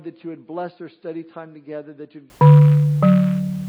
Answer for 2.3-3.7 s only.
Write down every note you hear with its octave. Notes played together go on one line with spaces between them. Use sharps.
D3
F#3